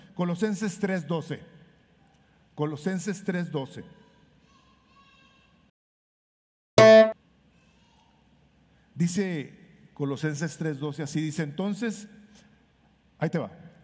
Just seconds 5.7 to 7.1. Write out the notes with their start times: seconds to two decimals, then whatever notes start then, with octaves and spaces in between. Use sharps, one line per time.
6.78 A3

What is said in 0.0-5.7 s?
Colosenses 3.12. Colosenses 3.12.